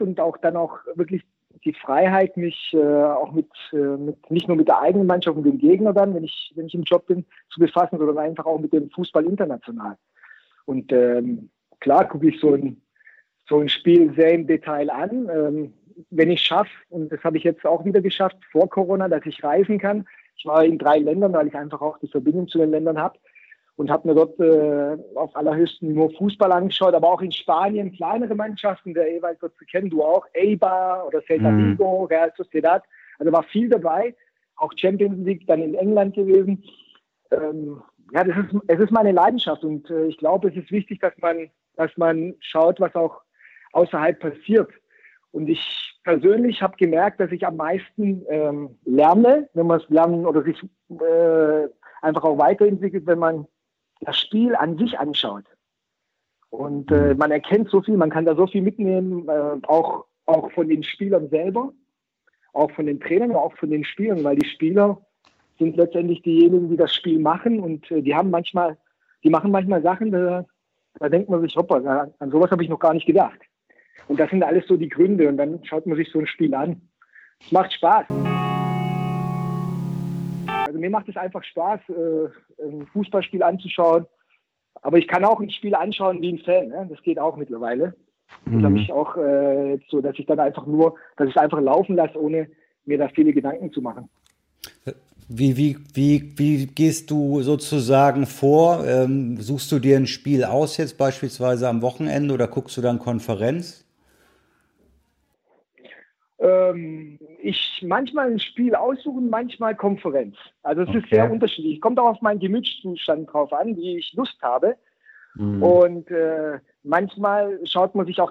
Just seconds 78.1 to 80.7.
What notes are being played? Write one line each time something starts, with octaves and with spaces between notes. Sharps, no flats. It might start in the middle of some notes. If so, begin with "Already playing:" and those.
Already playing: C#3 F3 G#3
F#4 G#4
G4 A4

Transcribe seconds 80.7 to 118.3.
Also mir macht es einfach Spaß, äh, ein Fußballspiel anzuschauen. Aber ich kann auch ein Spiel anschauen wie ein Fan. Ne? Das geht auch mittlerweile. Das mhm. habe ich auch äh, so, dass ich dann einfach nur, dass ich es einfach laufen lasse, ohne mir da viele Gedanken zu machen. Wie, wie, wie, wie gehst du sozusagen vor? Ähm, suchst du dir ein Spiel aus jetzt beispielsweise am Wochenende oder guckst du dann Konferenz? Ähm, ich manchmal ein Spiel aussuchen, manchmal Konferenz. Also es okay. ist sehr unterschiedlich. Kommt auch auf meinen Gemütszustand drauf an, wie ich Lust habe. Mhm. Und äh, manchmal schaut man sich auch